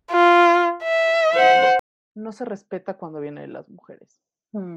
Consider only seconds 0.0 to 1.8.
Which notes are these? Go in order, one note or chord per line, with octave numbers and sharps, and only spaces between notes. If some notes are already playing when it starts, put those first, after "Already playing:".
F4
E5
C5 F#5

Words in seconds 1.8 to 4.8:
no se respeta cuando viene de las mujeres? Mm.